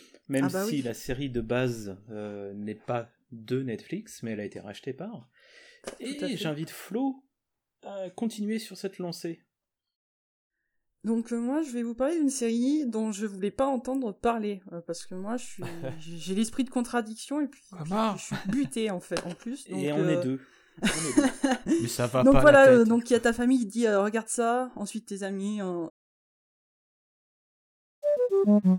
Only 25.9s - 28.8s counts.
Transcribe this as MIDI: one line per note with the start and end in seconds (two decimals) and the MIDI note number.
28.04 28.17 74
28.18 28.26 71
28.30 28.45 67
28.46 28.58 56
28.64 28.73 54